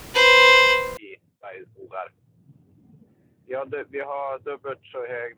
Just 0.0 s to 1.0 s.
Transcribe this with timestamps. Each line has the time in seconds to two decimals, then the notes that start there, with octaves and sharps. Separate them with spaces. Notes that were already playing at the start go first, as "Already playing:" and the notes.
0.14 B4 C5